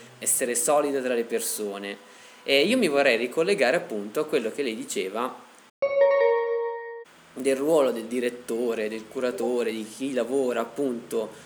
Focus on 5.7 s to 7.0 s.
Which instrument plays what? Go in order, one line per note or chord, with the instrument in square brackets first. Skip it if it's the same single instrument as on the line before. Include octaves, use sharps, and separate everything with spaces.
[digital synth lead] C#5
A#4
C#5
A#4